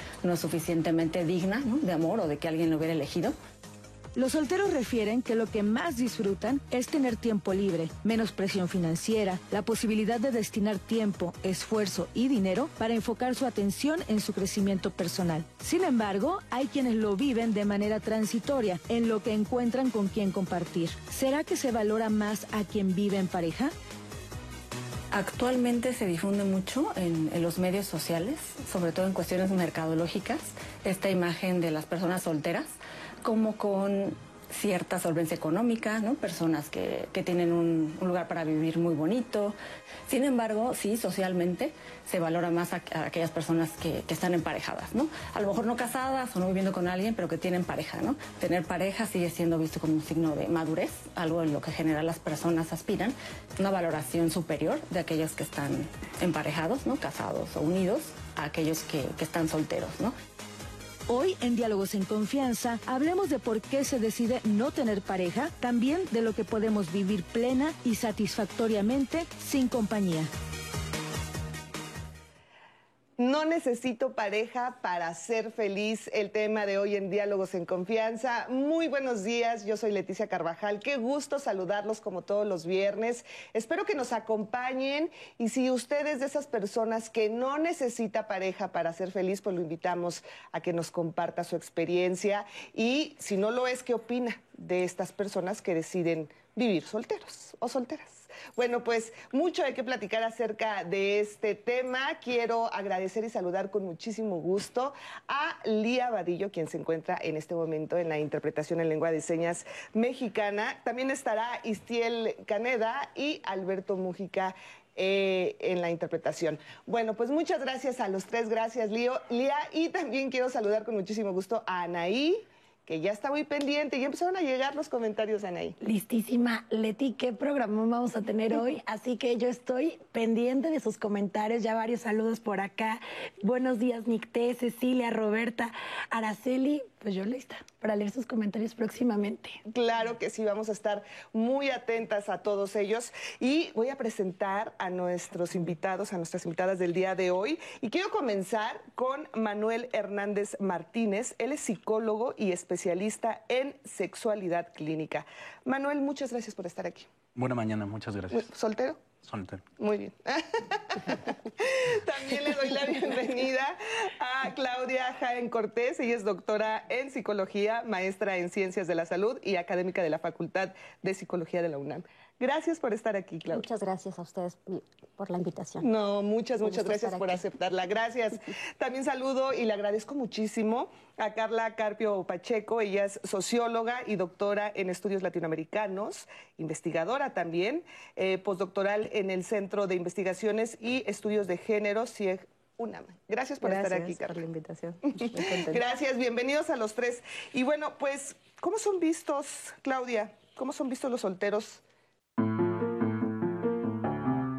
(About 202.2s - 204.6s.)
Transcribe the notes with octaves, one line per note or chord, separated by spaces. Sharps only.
A2
F3
A#3
A2
A2
F3
A#3
A2
D2
C3